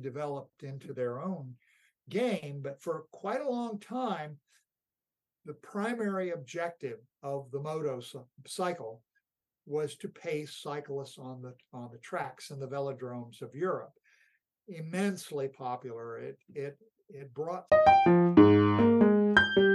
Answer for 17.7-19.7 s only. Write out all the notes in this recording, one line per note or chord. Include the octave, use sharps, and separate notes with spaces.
D#5
G5
F3
G#2
A#3
G#3
G6
G3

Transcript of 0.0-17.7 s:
developed into their own game, but for quite a long time. The primary objective of the moto cycle was to pace cyclists on the on the tracks and the velodromes of Europe. Immensely popular. It it it brought